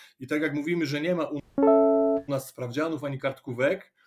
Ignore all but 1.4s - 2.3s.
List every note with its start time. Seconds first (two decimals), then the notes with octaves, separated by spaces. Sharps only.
1.58 C#4
1.63 A4
1.67 E5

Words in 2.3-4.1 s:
nas sprawdzianów ani kartkówek,